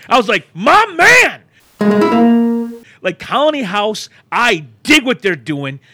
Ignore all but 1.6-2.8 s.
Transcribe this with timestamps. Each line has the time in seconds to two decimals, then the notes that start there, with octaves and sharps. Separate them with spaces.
1.81 G#3
1.91 G#3
2.01 E4
2.12 A#3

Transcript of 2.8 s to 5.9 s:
Like Colony House, I dig what they're doing.